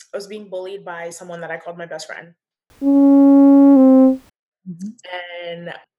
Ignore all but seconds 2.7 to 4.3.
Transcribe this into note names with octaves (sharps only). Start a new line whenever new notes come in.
C#4
C4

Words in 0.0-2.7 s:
I was being bullied by someone that I called my best friend.